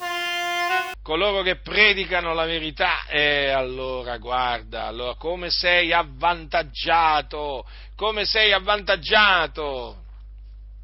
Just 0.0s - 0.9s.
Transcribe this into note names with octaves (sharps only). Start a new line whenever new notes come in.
F4
F#4